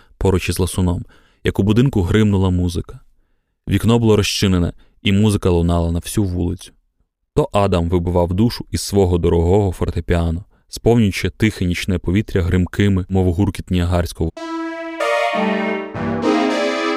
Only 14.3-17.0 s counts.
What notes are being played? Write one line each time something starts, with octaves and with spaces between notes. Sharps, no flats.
E4
A#4 D5 D#5 F5 C#6 D#6
G3 A3 D#4
A#1 G2 A#2 E3
A#3 C4 D#4 E4 G#4
C4 E4 G#4 D5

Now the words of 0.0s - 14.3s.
поруч із ласуном, як у будинку гримнула музика. Вікно було розчинене, і музика лунала на всю вулицю. То Адам вибивав душу із свого дорогого фортепіано, сповнюючи тихе нічне повітря гримкими, мов гуркіт ніагарського